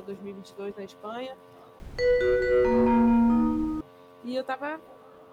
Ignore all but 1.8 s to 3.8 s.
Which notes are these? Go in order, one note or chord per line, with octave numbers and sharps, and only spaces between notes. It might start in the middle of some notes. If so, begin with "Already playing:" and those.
B4
F#4
B4
A#3
A#3
A#3
D#4
D#4